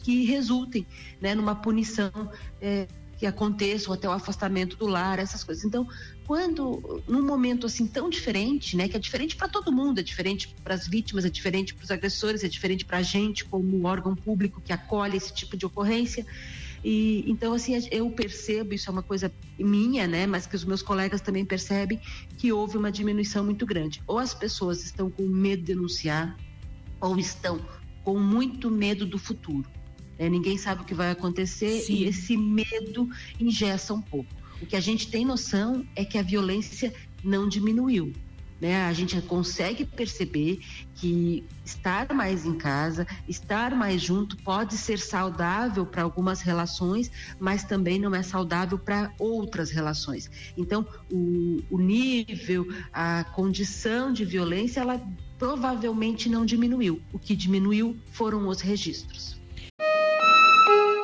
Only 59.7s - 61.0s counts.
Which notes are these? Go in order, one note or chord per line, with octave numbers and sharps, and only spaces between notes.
D#5
E6
G#4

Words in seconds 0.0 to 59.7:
que resultem né, numa punição é, que aconteça ou até o afastamento do lar, essas coisas. Então, quando num momento assim tão diferente, né, que é diferente para todo mundo, é diferente para as vítimas, é diferente para os agressores, é diferente para a gente como órgão público que acolhe esse tipo de ocorrência. E então assim eu percebo isso é uma coisa minha, né, mas que os meus colegas também percebem que houve uma diminuição muito grande. Ou as pessoas estão com medo de denunciar, ou estão com muito medo do futuro. É, ninguém sabe o que vai acontecer Sim. e esse medo ingessa um pouco. O que a gente tem noção é que a violência não diminuiu. Né? A gente consegue perceber que estar mais em casa, estar mais junto pode ser saudável para algumas relações, mas também não é saudável para outras relações. Então, o, o nível, a condição de violência, ela provavelmente não diminuiu. O que diminuiu foram os registros.